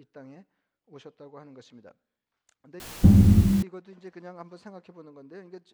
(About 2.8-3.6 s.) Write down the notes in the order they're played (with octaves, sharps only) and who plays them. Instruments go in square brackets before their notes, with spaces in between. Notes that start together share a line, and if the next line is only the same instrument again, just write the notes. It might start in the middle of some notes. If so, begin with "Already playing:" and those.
[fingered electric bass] D#1 F2 G#2 G3